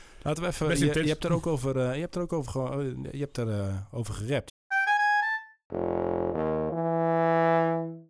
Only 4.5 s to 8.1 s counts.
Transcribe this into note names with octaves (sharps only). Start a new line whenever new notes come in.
G5
G#5
G#5
A5
F1
D#2
E3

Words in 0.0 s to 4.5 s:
Laten we even. Best Je, hebt er ook over. eh, je hebt er ook over. ge- eh, Je hebt er eh, over gerapt.